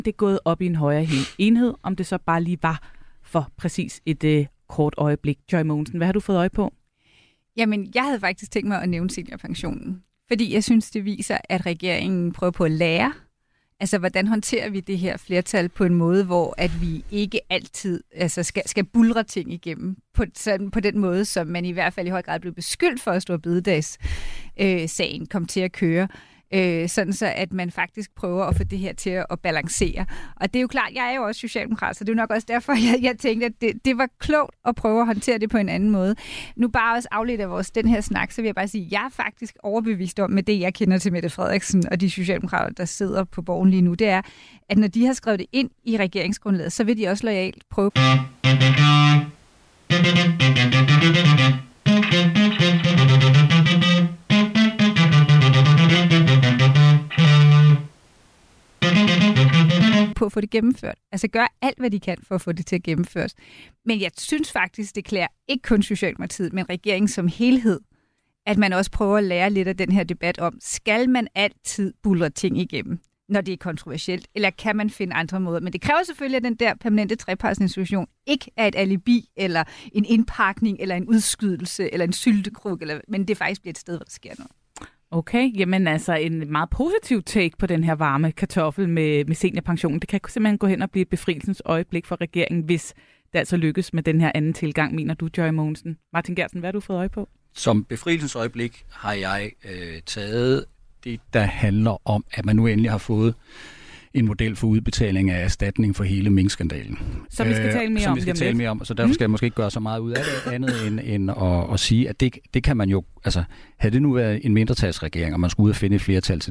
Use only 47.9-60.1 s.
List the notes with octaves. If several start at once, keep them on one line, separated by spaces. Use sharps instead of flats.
C3
C3
C3
D3
F3
F3
F3
C3
B2
C3
D3
E3
F3
D3
C3
G#3
F3
G#3
F3
F3
C3
C3
C3
D3
E3
F3
F3
G#3
A3
G#3
E3
D3
D3
C3
C3
D3
E3
E3
F3
E3
C3
B2
C3
D3
E3
D3
F3
G#3
F3
G#3
C3
E3
F3
A3
G#3